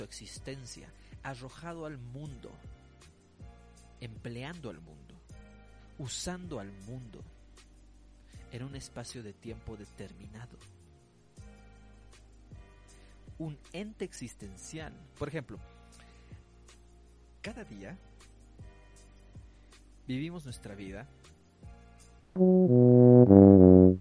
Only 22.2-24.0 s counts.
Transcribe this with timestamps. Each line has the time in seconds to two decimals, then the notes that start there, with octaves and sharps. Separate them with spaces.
22.37 F#3
22.67 B2
23.27 G2
23.58 F#2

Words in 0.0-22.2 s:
existencia arrojado al mundo, empleando al mundo, usando al mundo en un espacio de tiempo determinado. Un ente existencial. Por ejemplo, cada día vivimos nuestra vida